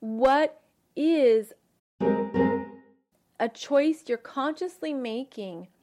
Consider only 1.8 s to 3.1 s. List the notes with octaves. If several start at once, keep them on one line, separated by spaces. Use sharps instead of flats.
G#3 C4 G4 A#4
G#3 C4 G4 A#4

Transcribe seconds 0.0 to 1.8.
What is